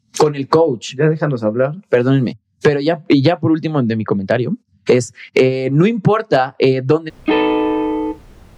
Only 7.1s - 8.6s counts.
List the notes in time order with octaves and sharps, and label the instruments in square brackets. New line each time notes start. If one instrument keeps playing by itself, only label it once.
[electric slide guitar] D#4 F4 G#4 A4 B4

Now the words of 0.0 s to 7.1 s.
con el coach. Ya déjanos hablar. Perdónenme. Pero ya, y ya por último de mi comentario es, eh, no importa eh, dónde